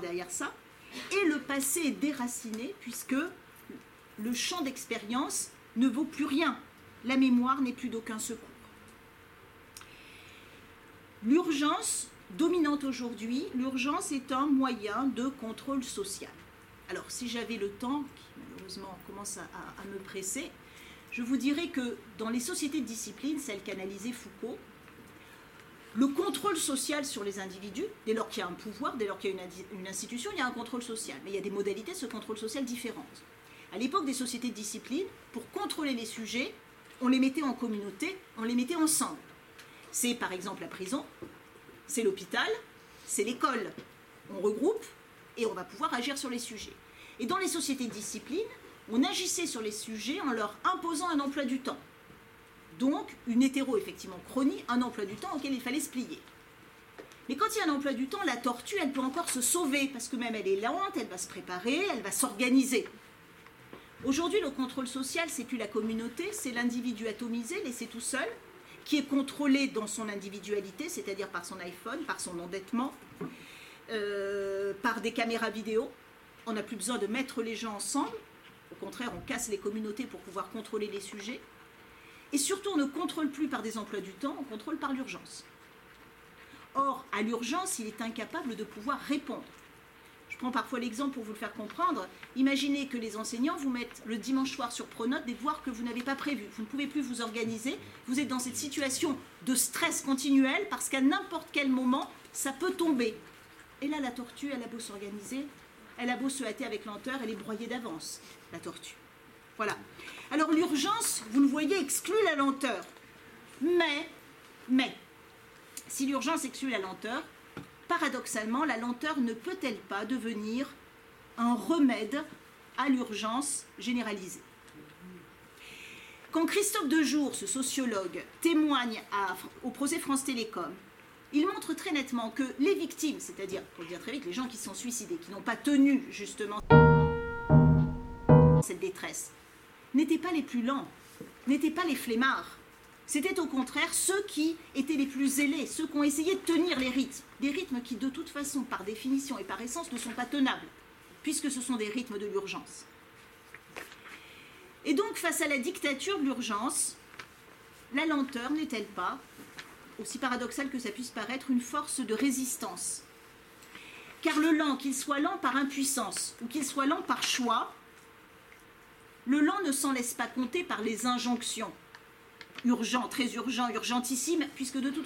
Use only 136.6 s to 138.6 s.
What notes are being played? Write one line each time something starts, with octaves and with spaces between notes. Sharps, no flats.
E1 D#2 D#3 A#4
E1 D#2 D#3
E1 D#2 D#3 B4